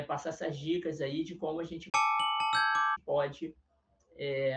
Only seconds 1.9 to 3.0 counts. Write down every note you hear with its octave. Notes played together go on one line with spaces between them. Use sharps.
G#5 A5 D6 E6 C#7
F#7
A5
E6 G6 G#6
D6